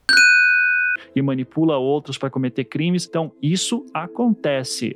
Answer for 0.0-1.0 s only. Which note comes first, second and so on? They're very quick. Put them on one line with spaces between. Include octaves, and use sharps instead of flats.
G6 F#6 D#7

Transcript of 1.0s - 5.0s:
e manipula outros para cometer crimes. Então, isso acontece.